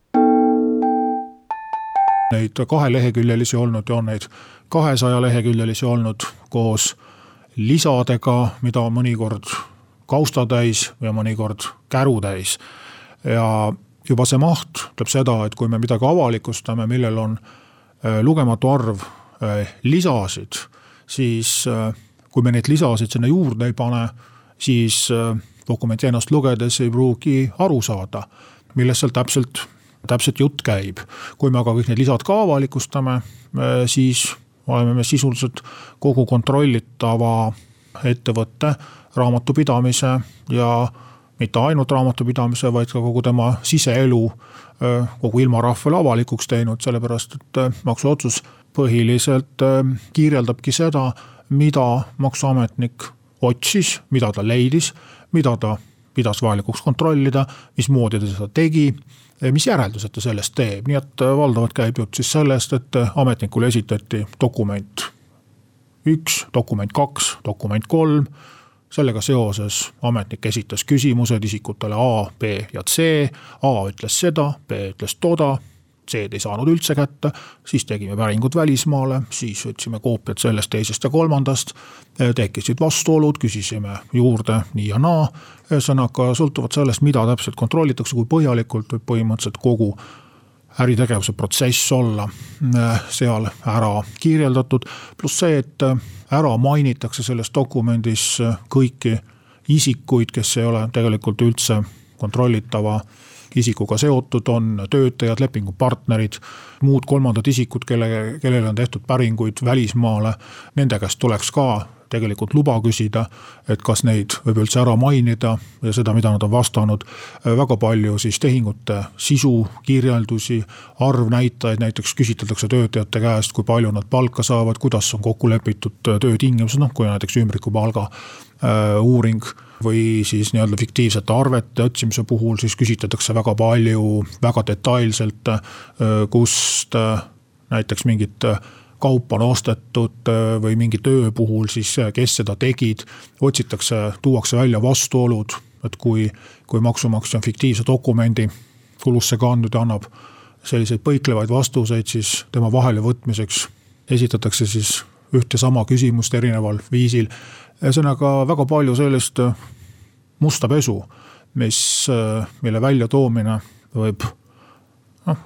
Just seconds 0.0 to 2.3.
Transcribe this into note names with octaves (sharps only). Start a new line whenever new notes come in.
B3 D#4 A4 G5
G5
A5
A5
G5
A5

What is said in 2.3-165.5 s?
neid kaheleheküljelisi olnud ja on neid kahesaja leheküljelisi olnud koos lisadega, mida mõnikord kaustatäis ja mõnikord kärutäis. ja juba see maht ütleb seda, et kui me midagi avalikustame, millel on äh, lugematu arv äh, lisasid, siis äh, kui me neid lisasid sinna juurde ei pane, siis dokumenti ennast lugedes ei pruugi aru saada, millest seal täpselt, täpselt jutt käib. kui me aga kõik need lisad ka avalikustame, siis oleme me sisuliselt kogu kontrollitava ettevõtte raamatupidamise ja mitte ainult raamatupidamise, vaid ka kogu tema siseelu kogu ilmarahvale avalikuks teinud, sellepärast et maksuotsus põhiliselt kirjeldabki seda, mida maksuametnik otsis, mida ta leidis, mida ta pidas vajalikuks kontrollida, mismoodi ta seda tegi, mis järeldused ta sellest teeb, nii et valdavalt käib jutt siis sellest, et ametnikule esitati dokument üks, dokument kaks, dokument kolm. Sellega seoses ametnik esitas küsimused isikutele A, B ja C. A ütles seda, B ütles toda C-d ei saanud üldse kätte, siis tegime päringud välismaale, siis võtsime koopiad sellest, teisest ja kolmandast. tekkisid vastuolud, küsisime juurde nii ja naa, ühesõnaga sõltuvalt sellest, mida täpselt kontrollitakse, kui põhjalikult võib põhimõtteliselt kogu äritegevuse protsess olla äh, seal ära kirjeldatud. pluss see, et äh, ära mainitakse selles dokumendis äh, kõiki isikuid, kes ei ole tegelikult üldse kontrollitava isikuga seotud on töötajad, lepingupartnerid, muud kolmandad isikud, kelle, kellele on tehtud päringuid välismaale. Nende käest tuleks ka tegelikult luba küsida, et kas neid võib üldse ära mainida ja seda, mida nad on vastanud. väga palju siis tehingute sisu, kirjeldusi, arvnäitajaid, näiteks küsitletakse töötajate käest, kui palju nad palka saavad, kuidas on kokku lepitud töötingimused, noh kui näiteks ümbrikupalga äh, uuring või siis nii-öelda fiktiivsete arvete otsimise puhul siis küsitletakse väga palju, väga detailselt, äh, kust äh, näiteks mingit kaupa on ostetud äh, või mingi töö puhul siis, äh, kes seda tegid. otsitakse, tuuakse välja vastuolud, et kui, kui maksumaksja on fiktiivse dokumendi kulusse kandnud ja annab selliseid põiklevaid vastuseid, siis tema vahelevõtmiseks esitatakse siis ühte sama küsimust erineval viisil. ühesõnaga väga palju sellist äh, musta pesu, mis, mille väljatoomine võib noh,